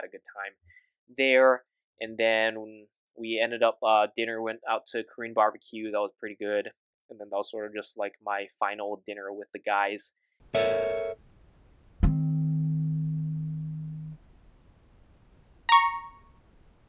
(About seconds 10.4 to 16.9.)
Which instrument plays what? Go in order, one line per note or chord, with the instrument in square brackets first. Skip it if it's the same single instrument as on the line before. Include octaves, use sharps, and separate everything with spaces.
[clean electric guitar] A4 A#4 C#5 E5
[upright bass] D#3 C4
[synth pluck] A#5 C#6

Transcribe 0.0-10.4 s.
a good time there. And then we ended up uh, dinner went out to Korean barbecue. That was pretty good. And then that was sort of just like my final dinner with the guys.